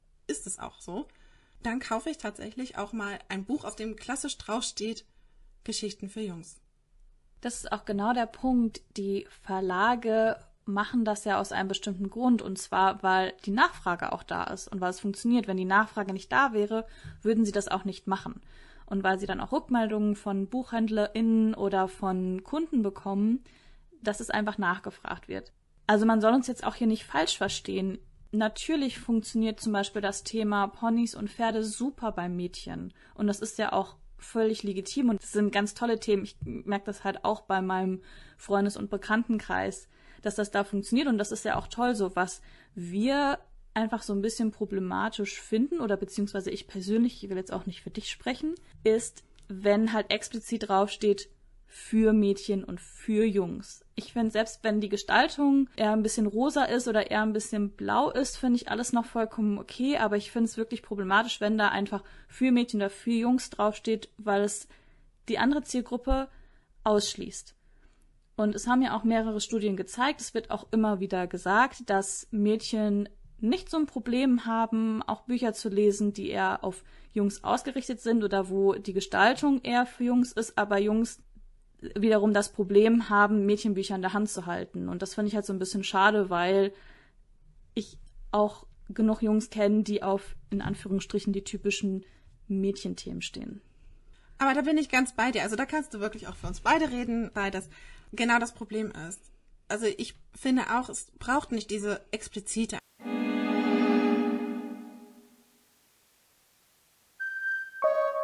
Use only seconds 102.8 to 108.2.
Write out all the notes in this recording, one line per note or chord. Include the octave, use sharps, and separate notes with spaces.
G#3 A#3 B3 D4 G#4
G6
C#5 D#5 C#6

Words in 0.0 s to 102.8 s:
ist es auch so, dann kaufe ich tatsächlich auch mal ein Buch, auf dem klassisch draufsteht Geschichten für Jungs. Das ist auch genau der Punkt. Die Verlage machen das ja aus einem bestimmten Grund und zwar, weil die Nachfrage auch da ist und weil es funktioniert. Wenn die Nachfrage nicht da wäre, würden sie das auch nicht machen. Und weil sie dann auch Rückmeldungen von BuchhändlerInnen oder von Kunden bekommen, dass es einfach nachgefragt wird. Also man soll uns jetzt auch hier nicht falsch verstehen. Natürlich funktioniert zum Beispiel das Thema Ponys und Pferde super beim Mädchen. Und das ist ja auch völlig legitim und das sind ganz tolle Themen. Ich merke das halt auch bei meinem Freundes- und Bekanntenkreis dass das da funktioniert und das ist ja auch toll so, was wir einfach so ein bisschen problematisch finden oder beziehungsweise ich persönlich, ich will jetzt auch nicht für dich sprechen, ist, wenn halt explizit draufsteht, für Mädchen und für Jungs. Ich finde, selbst wenn die Gestaltung eher ein bisschen rosa ist oder eher ein bisschen blau ist, finde ich alles noch vollkommen okay, aber ich finde es wirklich problematisch, wenn da einfach für Mädchen oder für Jungs draufsteht, weil es die andere Zielgruppe ausschließt. Und es haben ja auch mehrere Studien gezeigt, es wird auch immer wieder gesagt, dass Mädchen nicht so ein Problem haben, auch Bücher zu lesen, die eher auf Jungs ausgerichtet sind oder wo die Gestaltung eher für Jungs ist, aber Jungs wiederum das Problem haben, Mädchenbücher in der Hand zu halten. Und das finde ich halt so ein bisschen schade, weil ich auch genug Jungs kenne, die auf, in Anführungsstrichen, die typischen Mädchenthemen stehen. Aber da bin ich ganz bei dir. Also da kannst du wirklich auch für uns beide reden, weil das genau das Problem ist. Also ich finde auch, es braucht nicht diese explizite